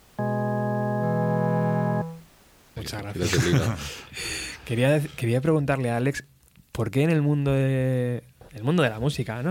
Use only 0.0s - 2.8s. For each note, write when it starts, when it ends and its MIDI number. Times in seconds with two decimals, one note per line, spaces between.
0.19 2.01 47
0.19 2.01 56
1.01 2.23 52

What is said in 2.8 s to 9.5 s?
Muchas que- gracias. que Quería, quería preguntarle a Alex, ¿por qué en el mundo de el mundo de la música, ¿no?